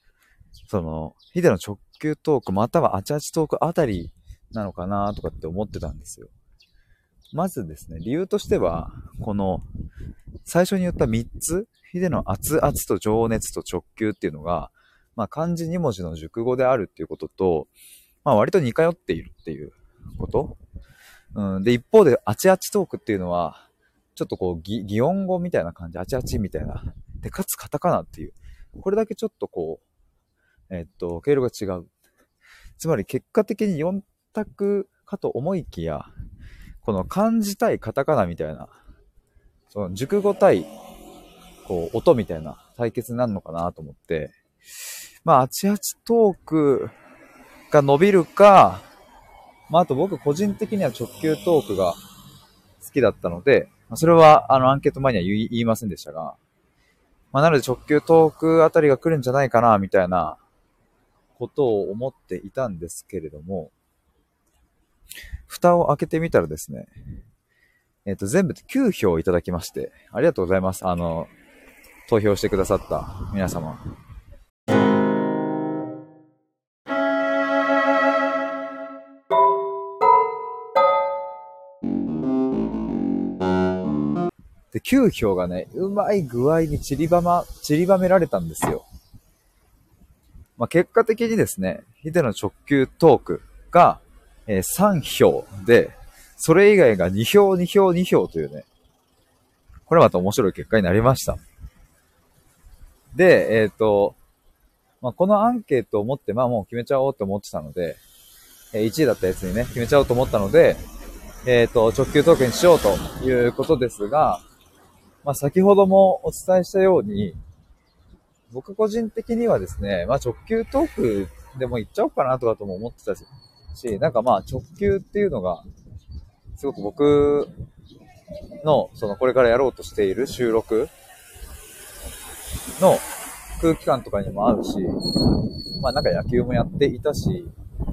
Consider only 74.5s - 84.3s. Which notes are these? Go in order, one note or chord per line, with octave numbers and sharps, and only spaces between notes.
C3 D#3 G#3 B3 F#4
C#4 E5
G4 E5 B5
A4 A#4 F#5 A#5 B5
C#5 D#5 F#5 A5 D#6
F#1
D#2
C3
A1
A1
F#1
F#2
D2
F3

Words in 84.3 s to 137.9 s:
で、9票がね、うまい具合に散りばま、散りばめられたんですよ。まあ、結果的にですね、ヒデの直球トークが、えー3票で、それ以外が2票、2票、2票というね、これまた面白い結果になりました。で、えっ、と、まあ、このアンケートを持って、まあもう決めちゃおうと思ってたので、えー1位だったやつにね、決めちゃおうと思ったので、えっ、と、直球トークにしようということですが、まあ、先ほどもお伝えしたように、僕個人的にはですね、まあ直球トークでも行っちゃおうかなとかとも思ってたし、なんかまあ直球っていうのが、すごく僕の、そのこれからやろうとしている収録の空気感とかにも合うし、まあなんか野球もやっていたし、